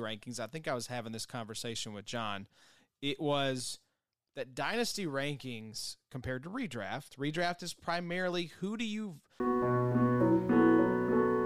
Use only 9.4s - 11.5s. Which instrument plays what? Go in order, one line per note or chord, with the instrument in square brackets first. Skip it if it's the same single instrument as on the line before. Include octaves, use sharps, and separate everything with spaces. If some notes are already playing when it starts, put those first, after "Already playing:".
Already playing: [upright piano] B3 F#4
B2
B3 F#4
[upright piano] F#3 [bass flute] E4
[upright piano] B3 F#4 A4 [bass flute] E4
[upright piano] F#3
B3 F#4 A4